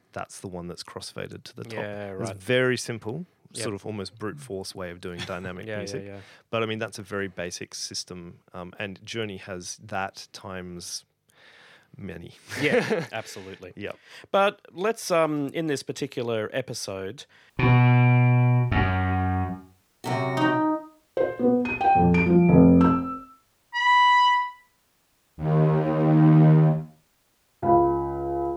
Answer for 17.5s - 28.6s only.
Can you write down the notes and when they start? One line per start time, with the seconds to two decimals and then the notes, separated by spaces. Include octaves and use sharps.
17.59 B2
18.72 F#2
20.04 F#2 C3 F#4
20.37 D#4 G5
21.17 C5
21.39 B3
21.65 D#7
21.81 G5
21.95 F2
22.14 D7
22.26 F3
22.49 F1
22.81 E6
23.74 B5
25.37 D#2
27.62 C#2 F5 B5